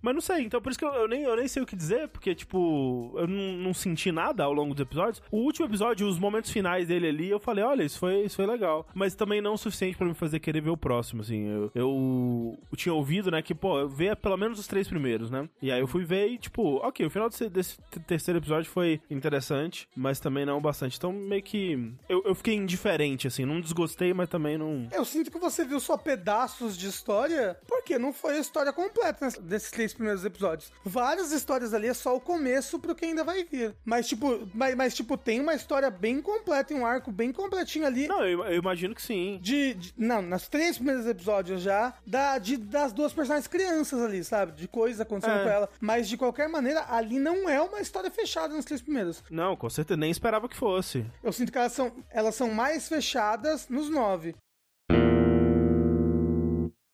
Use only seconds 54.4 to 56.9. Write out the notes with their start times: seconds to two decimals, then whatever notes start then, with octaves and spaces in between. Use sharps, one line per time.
54.90 E2 A#2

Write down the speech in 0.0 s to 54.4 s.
Mas não sei, então por isso que eu, eu nem, eu nem sei o que dizer, porque, tipo, eu não, não senti nada ao longo dos episódios. O último episódio, os momentos finais dele ali, eu falei, olha, isso foi, isso foi legal. Mas também não o suficiente pra me fazer querer ver o próximo, assim. Eu, eu, eu tinha ouvido, né, que, pô, eu ver pelo menos os três primeiros, né? E aí eu fui ver e, tipo, ok, o final desse, desse terceiro episódio foi interessante, mas também não bastante. Então, meio que. Eu, eu fiquei indiferente, assim. Não desgostei, mas também não. Eu sinto que você viu só pedaços de história, porque não foi a história completa desses três primeiros episódios. Várias histórias ali é só o começo pro que ainda vai vir. Mas, tipo, mas, mas, tipo, tem uma história bem completa um arco bem completinho ali. Não, eu, eu imagino que sim. De, de- Não, nas três primeiros episódios já, da, de, das duas personagens crianças ali, sabe? De coisas acontecendo É. com ela. Mas, de qualquer maneira, ali não é uma história fechada nos três primeiros. Não, com certeza. Nem esperava que fosse. Eu sinto que elas são, elas são mais fechadas nos nove.